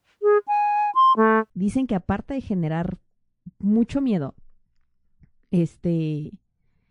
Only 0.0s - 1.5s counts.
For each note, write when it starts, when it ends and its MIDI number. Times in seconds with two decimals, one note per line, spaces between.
0.22 0.38 68
0.48 0.91 80
0.95 1.13 84
1.17 1.39 57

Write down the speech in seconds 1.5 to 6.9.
Dicen que aparte de generar mucho miedo, este